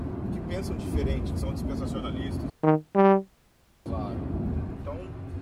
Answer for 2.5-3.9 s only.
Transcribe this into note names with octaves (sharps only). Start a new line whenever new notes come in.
D#3
G3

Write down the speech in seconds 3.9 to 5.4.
Claro. Então,